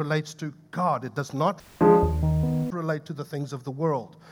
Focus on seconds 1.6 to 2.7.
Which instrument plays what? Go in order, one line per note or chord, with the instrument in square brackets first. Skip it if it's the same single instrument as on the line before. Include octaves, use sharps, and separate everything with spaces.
[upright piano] F3 G#3 [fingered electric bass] D4
[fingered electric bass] D#2
D#3
B3